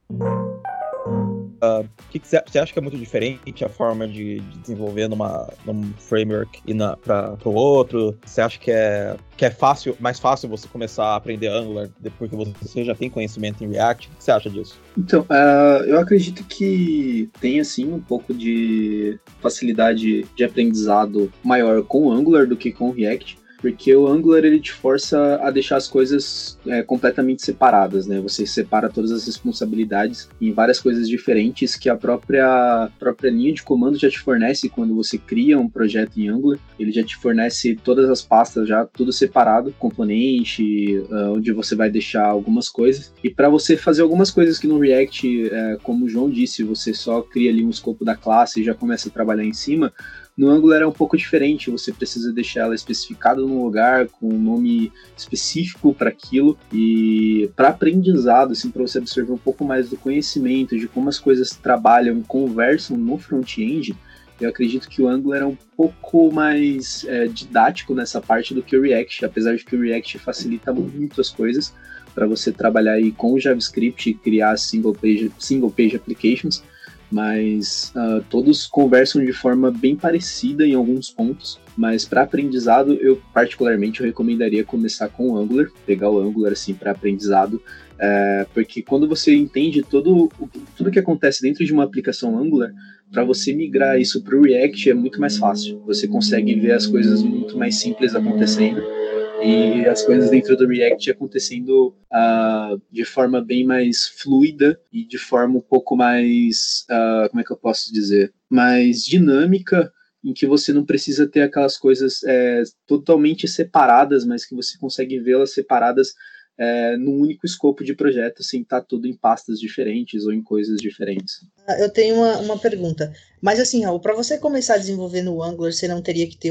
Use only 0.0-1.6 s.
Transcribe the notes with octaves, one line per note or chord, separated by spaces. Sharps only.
A#2 F#3 A3
A#4
C5
G5
F#5
D#5
C5
A2 G3 A#3 A#4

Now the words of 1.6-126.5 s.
O que, que você, acha que é muito diferente a forma de, de desenvolver numa, num framework e para o outro? Você acha que é, que é fácil, mais fácil você começar a aprender Angular depois que você já tem conhecimento em React? O que você acha disso? Então, uh, eu acredito que tem assim um pouco de facilidade de aprendizado maior com Angular do que com React porque o Angular ele te força a deixar as coisas é, completamente separadas, né? Você separa todas as responsabilidades em várias coisas diferentes que a própria, própria linha de comando já te fornece quando você cria um projeto em Angular. Ele já te fornece todas as pastas já tudo separado, componente, uh, onde você vai deixar algumas coisas. E para você fazer algumas coisas que no React, é, como o João disse, você só cria ali um escopo da classe e já começa a trabalhar em cima no Angular é um pouco diferente, você precisa deixar ela especificada num lugar com um nome específico para aquilo e para aprendizado, assim, para você absorver um pouco mais do conhecimento de como as coisas trabalham e conversam no front-end, Eu acredito que o Angular é um pouco mais é, didático nessa parte do que o React, apesar de que o React facilita muito as coisas para você trabalhar aí com o JavaScript e criar single page, single page applications, mas uh, todos conversam de forma bem parecida em alguns pontos. Mas para aprendizado, eu particularmente eu recomendaria começar com o Angular, pegar o Angular assim para aprendizado, é, porque quando você entende todo tudo que acontece dentro de uma aplicação Angular, para você migrar isso para o React é muito mais fácil. Você consegue ver as coisas muito mais simples acontecendo e as coisas dentro do React acontecendo uh, de forma bem mais fluida e de forma um pouco mais, uh, como é que eu posso dizer, mais dinâmica, em que você não precisa ter aquelas coisas é, totalmente separadas, mas que você consegue vê-las separadas é, num único escopo de projeto, sem estar tudo em pastas diferentes ou em coisas diferentes. Ah, eu tenho uma, uma pergunta. Mas assim, Raul, para você começar a desenvolver no Angular, você não teria que ter